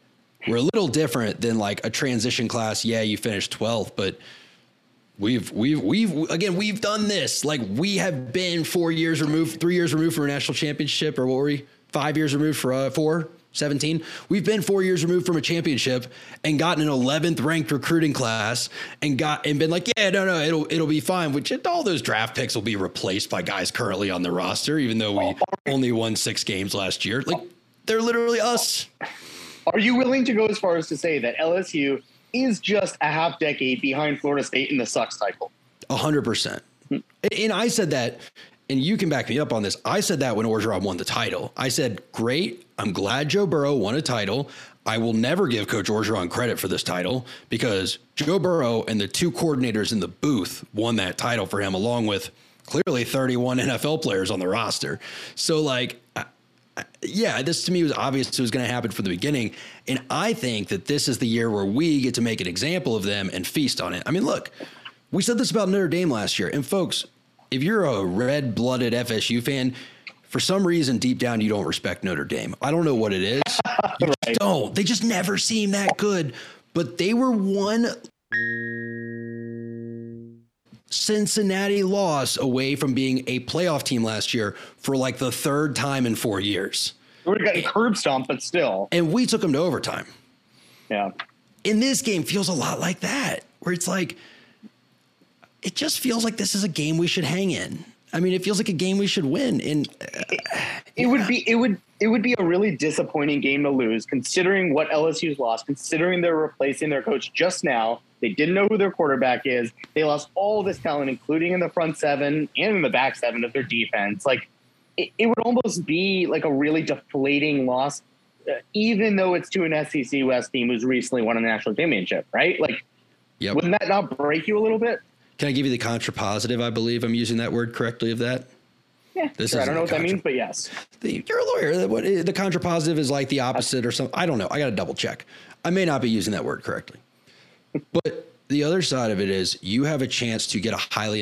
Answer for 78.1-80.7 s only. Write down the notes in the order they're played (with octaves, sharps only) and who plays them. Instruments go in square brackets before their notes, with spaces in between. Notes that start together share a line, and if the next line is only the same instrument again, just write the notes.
[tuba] A#2 [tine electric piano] G#6 A#6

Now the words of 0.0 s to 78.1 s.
we're a little different than like a transition class. Yeah, you finished 12th, but we've we've we've again we've done this. Like we have been four years removed, three years removed from a national championship, or what were we? Five years removed for uh, four. 17. We've been four years removed from a championship and gotten an 11th ranked recruiting class and got and been like, yeah, no, no, it'll it'll be fine. Which all those draft picks will be replaced by guys currently on the roster, even though we only won six games last year. Like they're literally us. Are you willing to go as far as to say that LSU is just a half decade behind Florida State in the suck cycle? A hundred percent. And I said that, and you can back me up on this. I said that when Orgeron won the title. I said, "Great, I'm glad Joe Burrow won a title." I will never give Coach Orgeron credit for this title because Joe Burrow and the two coordinators in the booth won that title for him, along with clearly 31 NFL players on the roster. So, like, yeah, this to me was obvious it was going to happen from the beginning. And I think that this is the year where we get to make an example of them and feast on it. I mean, look, we said this about Notre Dame last year. And folks, if you're a red blooded FSU fan, for some reason deep down you don't respect Notre Dame. I don't know what it is. You right. don't. They just never seem that good. But they were one